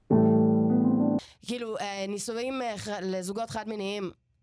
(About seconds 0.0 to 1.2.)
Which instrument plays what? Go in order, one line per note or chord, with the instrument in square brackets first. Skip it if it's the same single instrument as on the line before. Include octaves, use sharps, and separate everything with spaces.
[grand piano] A2 E3 G3 A3
B3
C4
D4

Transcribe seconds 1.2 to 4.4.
כאילו, אה, נישואים אה, לזוגות חד-מיניים